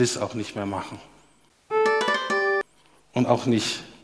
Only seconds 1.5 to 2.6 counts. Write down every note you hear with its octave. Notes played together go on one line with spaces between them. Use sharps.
A4
D5
B4
D5
C5
G4 D5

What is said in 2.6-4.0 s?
Und auch nicht